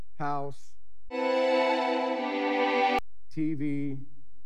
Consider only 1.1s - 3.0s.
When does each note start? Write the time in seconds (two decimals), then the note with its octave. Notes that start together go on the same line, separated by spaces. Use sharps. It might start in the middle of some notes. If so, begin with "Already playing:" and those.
Already playing: C4 E4 B4 F#5 A5
2.17 B3 D4 G4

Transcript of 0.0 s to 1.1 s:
house,